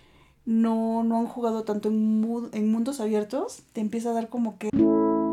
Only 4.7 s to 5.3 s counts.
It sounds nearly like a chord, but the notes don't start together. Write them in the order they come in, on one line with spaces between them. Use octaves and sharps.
C#4 A3 E4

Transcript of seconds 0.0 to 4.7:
no, no han jugado tanto en, en mundos abiertos, te empieza a dar como que